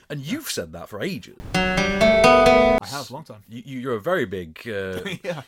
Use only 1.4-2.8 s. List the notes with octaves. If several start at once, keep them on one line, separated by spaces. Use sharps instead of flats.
F#3
G3
A3
B3
B3